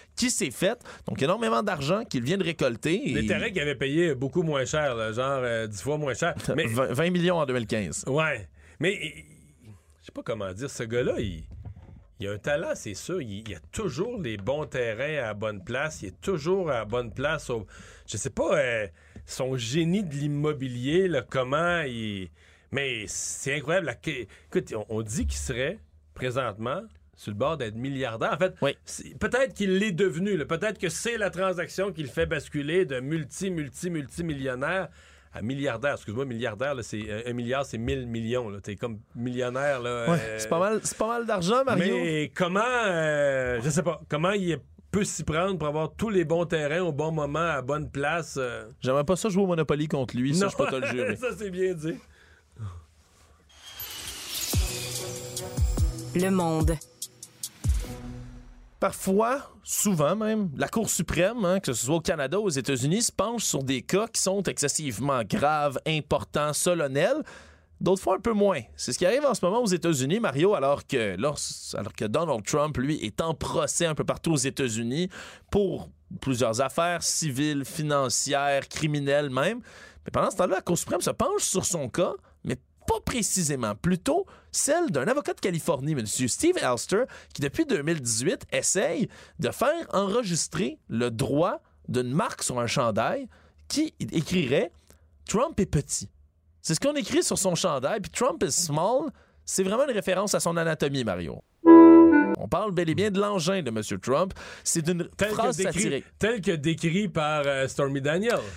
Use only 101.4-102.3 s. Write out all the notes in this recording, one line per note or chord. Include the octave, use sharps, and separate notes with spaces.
E2 E4
B2 G3 D4